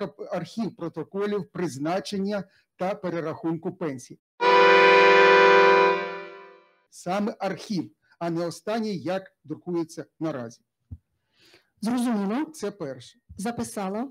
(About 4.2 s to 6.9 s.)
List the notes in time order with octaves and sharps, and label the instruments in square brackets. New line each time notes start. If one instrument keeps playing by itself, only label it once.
[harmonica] F3 G3 B4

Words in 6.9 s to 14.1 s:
Саме архів, а не останній, як друкується наразі. Зрозуміло. Це перше. Записала.